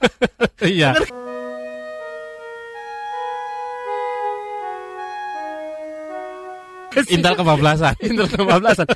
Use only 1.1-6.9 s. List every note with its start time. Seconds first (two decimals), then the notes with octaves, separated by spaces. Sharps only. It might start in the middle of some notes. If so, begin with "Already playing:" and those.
Already playing: B3
1.26 D#5
1.63 D#5
2.00 A#4
2.38 A#4
2.74 G#5
3.11 B4
3.49 B4
3.86 G#4
4.24 G#4
4.61 F#4
4.97 G#5
5.34 D#4
5.72 D#4
6.09 F#4
6.46 F#4